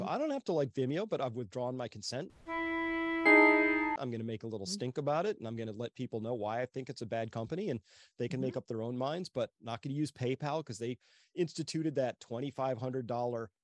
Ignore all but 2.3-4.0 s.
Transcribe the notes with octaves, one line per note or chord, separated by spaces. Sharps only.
E4
D#4 G#4 A5 C7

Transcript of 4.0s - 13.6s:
I'm going to make a little mm-hmm. stink about it and I'm going to let people know why I think it's a bad company and they can mm-hmm. make up their own minds, but not going to use PayPal because they instituted that $2,500